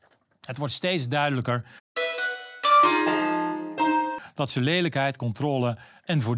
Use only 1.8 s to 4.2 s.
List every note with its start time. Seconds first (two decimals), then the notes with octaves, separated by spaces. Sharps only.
1.96 B4 E5
2.18 F#5
2.64 D5 D6 F6
2.83 D#4 F4 G#4
3.07 F3 G#3 A5
3.78 D#4 C5